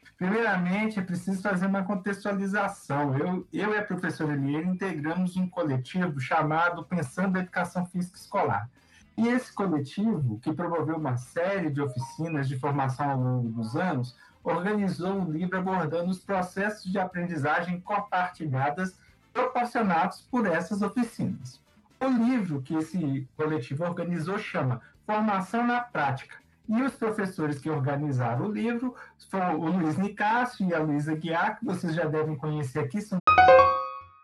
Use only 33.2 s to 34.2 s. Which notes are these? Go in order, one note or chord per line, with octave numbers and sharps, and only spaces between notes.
D#6
F#5
C5
C#6